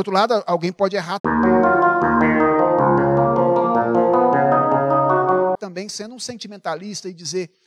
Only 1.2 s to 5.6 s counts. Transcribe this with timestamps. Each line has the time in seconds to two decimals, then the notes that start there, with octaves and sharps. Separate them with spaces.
1.24 D#2
1.43 F#3
1.63 F4
1.82 F4
2.02 D#2
2.21 D#3
2.40 D#4
2.59 F3
2.78 C#2
2.98 C#3
3.17 A#3
3.36 F3
3.56 A#3
3.75 A#2
3.95 F3
4.13 B3
4.33 C#3
4.52 D#4
4.72 C#3
4.90 D#4
5.10 F#4
5.29 F#3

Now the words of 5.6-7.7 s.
também sendo um sentimentalista e dizer: